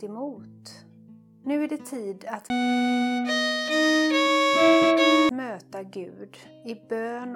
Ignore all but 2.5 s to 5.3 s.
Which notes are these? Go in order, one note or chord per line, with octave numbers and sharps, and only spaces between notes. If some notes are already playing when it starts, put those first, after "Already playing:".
Already playing: B3 F#5
D#5
D#4 D#5
C#5
E4
D#4 C#5